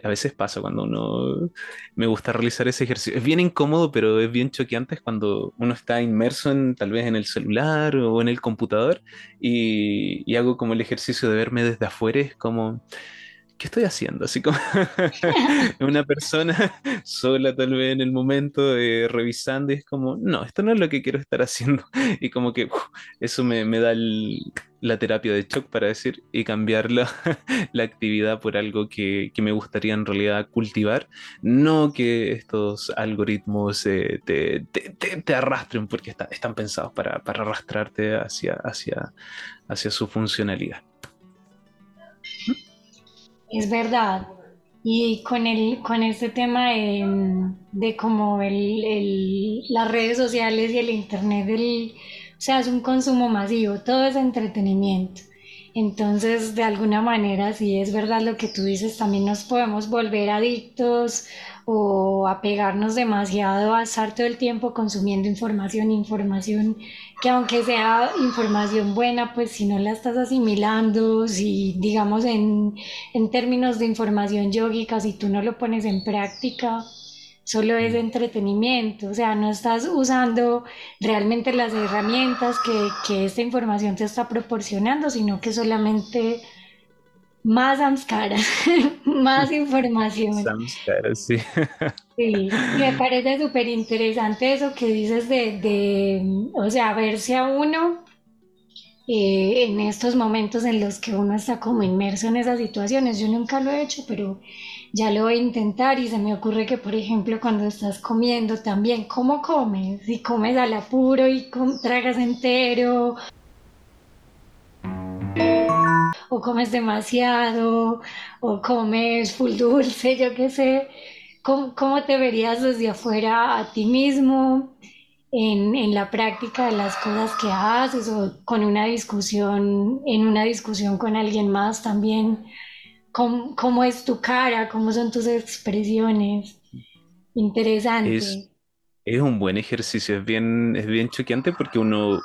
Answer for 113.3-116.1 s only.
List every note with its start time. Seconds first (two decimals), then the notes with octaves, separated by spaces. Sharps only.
114.84 F#2
115.21 G2
115.36 A3 C4 E4 A#4 E5
115.69 E3 C#6
115.84 B5 F#6 A6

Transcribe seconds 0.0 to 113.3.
a veces pasa cuando uno me gusta realizar ese ejercicio. Es bien incómodo, pero es bien choqueante cuando uno está inmerso en tal vez en el celular o en el computador y, y hago como el ejercicio de verme desde afuera, es como ¿qué estoy haciendo? Así como una persona sola tal vez en el momento eh, revisando y es como, no, esto no es lo que quiero estar haciendo. Y como que eso me, da la terapia de shock para decir y cambiar la, actividad por algo que, me gustaría en realidad cultivar. No que estos algoritmos eh, te, arrastren porque están pensados para, arrastrarte hacia, hacia, hacia su funcionalidad. Es verdad. Y con, el, con este tema de, de como el, las redes sociales y el Internet, el, o sea, es un consumo masivo, todo es entretenimiento. Entonces, de alguna manera, si es verdad lo que tú dices, también nos podemos volver adictos o apegarnos demasiado a estar todo el tiempo consumiendo información, información que aunque sea información buena, pues si no la estás asimilando, si digamos en, en términos de información yógica, si tú no lo pones en práctica, solo es entretenimiento, o sea, no estás usando realmente las herramientas que, esta información te está proporcionando, sino que solamente más Samskara, más información. Samskara, sí. sí, me parece súper interesante eso que dices de, de, o sea, verse a uno eh, en estos momentos en los que uno está como inmerso en esas situaciones. Yo nunca lo he hecho, pero ya lo voy a intentar y se me ocurre que, por ejemplo, cuando estás comiendo también, ¿cómo comes? Si comes al apuro y tragas entero,